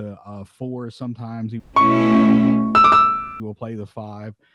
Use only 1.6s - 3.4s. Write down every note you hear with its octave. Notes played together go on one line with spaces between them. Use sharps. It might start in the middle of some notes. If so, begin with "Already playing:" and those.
B2 A3 C#4 E4 C#6
E6
D6
E6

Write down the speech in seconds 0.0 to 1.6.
a, a four. Sometimes he